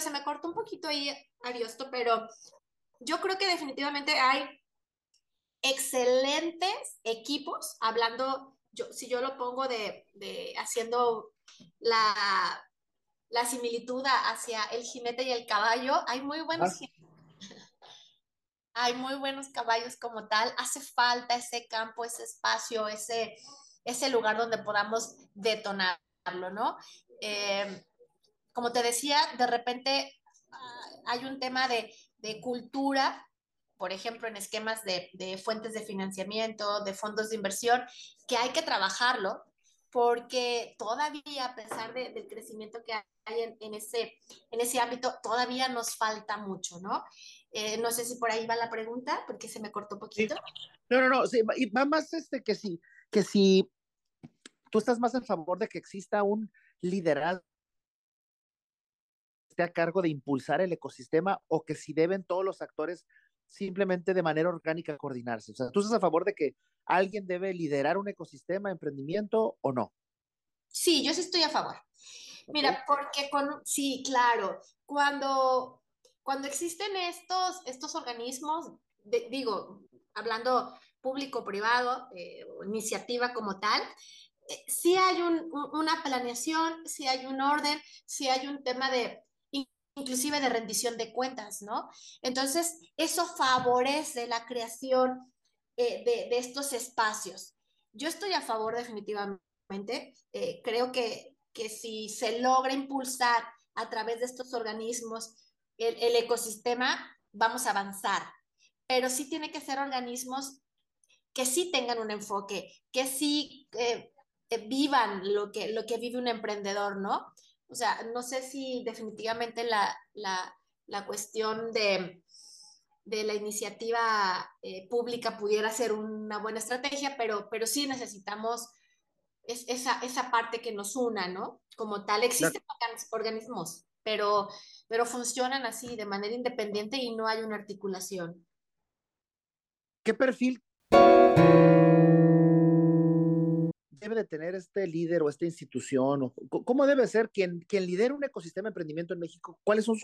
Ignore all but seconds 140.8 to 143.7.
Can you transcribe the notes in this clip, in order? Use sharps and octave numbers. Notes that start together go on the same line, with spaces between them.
B3 E4 F#4 C#5 F5
D#3 E3 F4 C#5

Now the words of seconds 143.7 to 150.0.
debe de tener este líder o esta institución? O, ¿Cómo debe ser quien, quien lidera un ecosistema de emprendimiento en México? ¿Cuáles son sus